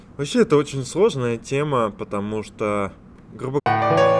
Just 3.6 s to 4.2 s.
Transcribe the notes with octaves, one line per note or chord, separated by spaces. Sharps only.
A2 F#5
D5
E3
C#5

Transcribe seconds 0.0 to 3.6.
вообще это очень сложная тема, потому что, грубо